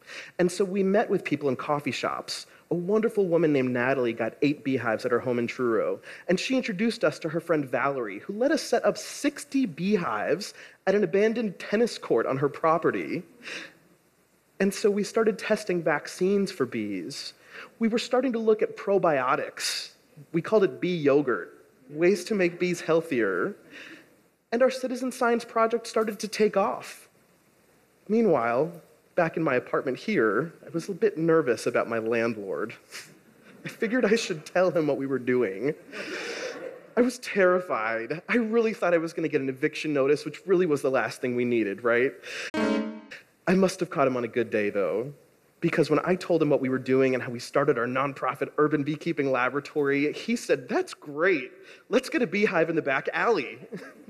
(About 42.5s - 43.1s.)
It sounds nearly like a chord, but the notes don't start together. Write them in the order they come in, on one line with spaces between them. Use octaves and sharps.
D#4 A3 G#3 C#4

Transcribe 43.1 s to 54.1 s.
I must have caught him on a good day, though because when I told him what we were doing and how we started our nonprofit urban beekeeping laboratory, he said, That's great. Let's get a beehive in the back alley.